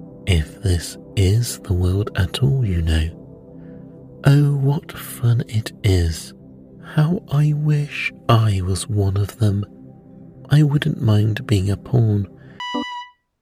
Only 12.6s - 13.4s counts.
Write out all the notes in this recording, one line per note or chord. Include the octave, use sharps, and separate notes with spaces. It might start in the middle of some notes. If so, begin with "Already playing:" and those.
Already playing: B5
B3 D4